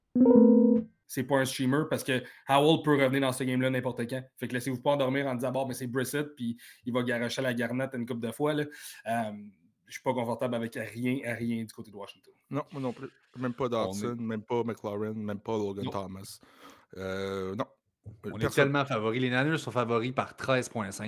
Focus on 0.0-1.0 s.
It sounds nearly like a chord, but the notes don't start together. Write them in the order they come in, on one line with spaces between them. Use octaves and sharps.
B3 C4 A#4 B4 A3